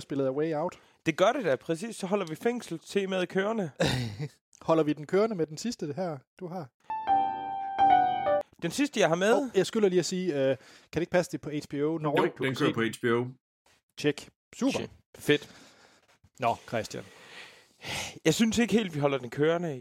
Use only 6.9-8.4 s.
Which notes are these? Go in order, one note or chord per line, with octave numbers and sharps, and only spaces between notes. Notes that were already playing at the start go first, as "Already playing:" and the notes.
Already playing: A5
G5
G5
F#5
D5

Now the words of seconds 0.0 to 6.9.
spillet A Way Out. Det gør det da præcis. Så holder vi fængselstemaet kørende. Holder vi den kørende med den sidste her, du har?